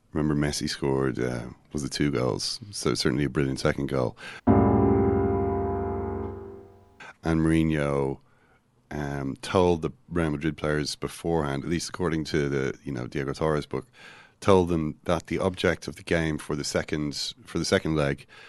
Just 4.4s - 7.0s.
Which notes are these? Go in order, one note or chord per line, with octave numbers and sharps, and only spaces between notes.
C#2 F#2 A2 F#3 G3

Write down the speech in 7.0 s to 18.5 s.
And Mourinho um, told the Real Madrid players beforehand, at least according to the you know Diego Torres book, told them that the object of the game for the second for the second leg